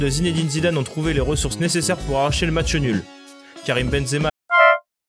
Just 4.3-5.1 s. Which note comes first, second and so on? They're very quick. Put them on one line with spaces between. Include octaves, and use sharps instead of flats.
F5 C6 E5 D5